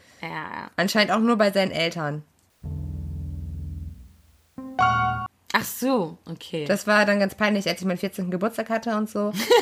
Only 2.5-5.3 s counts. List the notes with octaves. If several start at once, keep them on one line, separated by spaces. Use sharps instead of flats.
B1 E2 D3
C4
D#1 A#2 G#3 F#5 C#6 F6